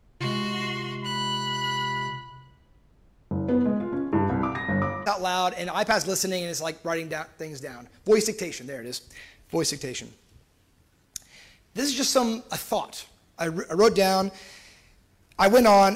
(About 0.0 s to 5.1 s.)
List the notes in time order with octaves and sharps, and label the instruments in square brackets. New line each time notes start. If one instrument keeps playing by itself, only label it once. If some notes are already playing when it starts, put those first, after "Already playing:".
[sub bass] C3 [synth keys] G#3 F4 [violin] F#4 C6
[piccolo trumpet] B5 [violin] F#6
[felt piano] F#1
B3
G#3
F4
C#4
G2
C2
D6
A#6
G1
D6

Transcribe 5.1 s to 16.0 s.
out loud, and iPad's listening and it's like writing down things down. Voice dictation, there it is. Voice dictation. This is just some a thought I, I wrote down. I went on.